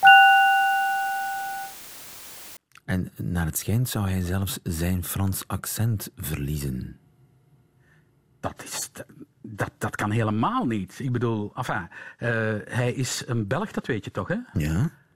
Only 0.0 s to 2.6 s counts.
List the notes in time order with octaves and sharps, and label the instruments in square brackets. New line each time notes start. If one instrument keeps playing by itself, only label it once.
[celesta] G5 F#6 F7